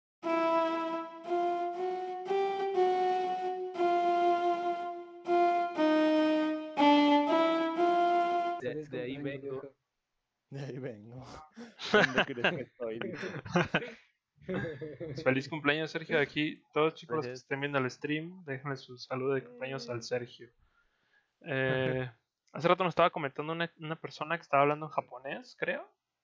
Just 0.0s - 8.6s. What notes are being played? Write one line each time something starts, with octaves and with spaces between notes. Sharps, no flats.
E4
F4
F#4
G4
F#4
F4
F4
D#4
D4
E4
F4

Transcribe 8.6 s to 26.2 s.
De, de ahí vengo. De ahí vengo. ¿Dónde crees que estoy? Feliz cumpleaños, Sergio. Aquí, todos chicos que estén viendo el stream, déjenle su saludo de cumpleaños al Sergio. Eh, Hace rato nos estaba comentando una, persona que estaba hablando en japonés, creo.